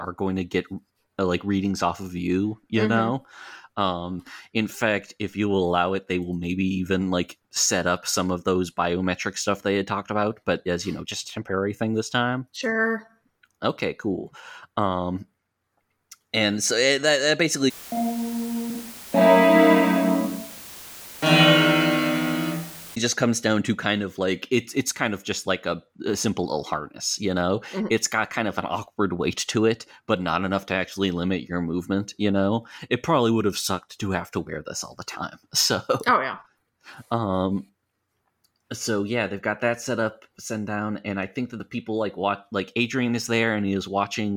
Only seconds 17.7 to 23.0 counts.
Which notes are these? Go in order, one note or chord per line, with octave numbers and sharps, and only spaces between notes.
A#3
F#3 A3 A#3 C#4 D#4 E4
E2 D#3